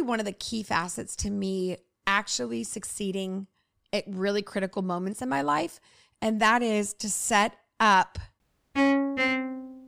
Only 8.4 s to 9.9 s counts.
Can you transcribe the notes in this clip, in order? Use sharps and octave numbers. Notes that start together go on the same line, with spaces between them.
C#4
C4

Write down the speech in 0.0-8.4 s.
one of the key facets to me actually succeeding at really critical moments in my life and that is to set up